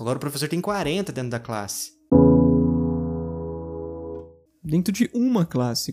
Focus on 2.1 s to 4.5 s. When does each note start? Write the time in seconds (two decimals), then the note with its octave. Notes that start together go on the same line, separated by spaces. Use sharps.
2.11 E2 C#3 B3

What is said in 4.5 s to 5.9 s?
Dentro de uma classe.